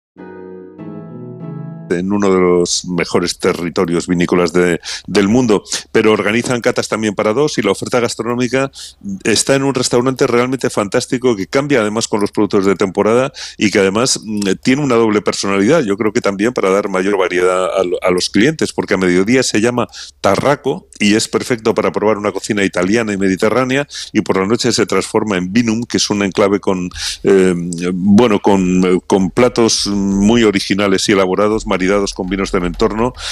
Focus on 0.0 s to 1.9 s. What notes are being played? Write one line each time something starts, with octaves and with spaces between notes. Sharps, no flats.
F#2 B3 D#4 G#4 B4
G#2 E3 A3 E4
B2
C#3 E3 A3 E4